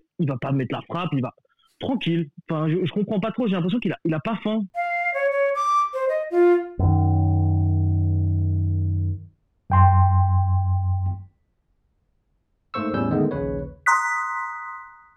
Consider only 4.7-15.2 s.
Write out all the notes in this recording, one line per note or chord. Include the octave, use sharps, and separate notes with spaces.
F5
C#5
C#5
D6
C5
D#5
F4
F#2 D#3
F#2 G5 C6
G#2 A3 A#3 C5 C#6 E6
E2 A2 G3 C#4 E6 G6
D3 D#3 G#3 A3 B3
A#1 D#2 C#3 B4 C#5
A#5 C6 D#6 F#6 B6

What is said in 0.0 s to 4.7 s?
il va pas mettre la frappe, il va, tranquille. Enfin, je, je comprends pas trop. J'ai l'impression qu'il a, il a pas faim.